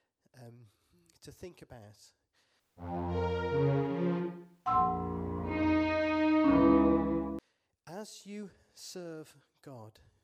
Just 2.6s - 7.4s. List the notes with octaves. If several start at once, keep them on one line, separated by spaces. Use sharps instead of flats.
F2
A#4
C#3
F3
A#1 F2 F#5 C6 E6
D#4
C#2 E3 C#4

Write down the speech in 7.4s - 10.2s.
As you serve God,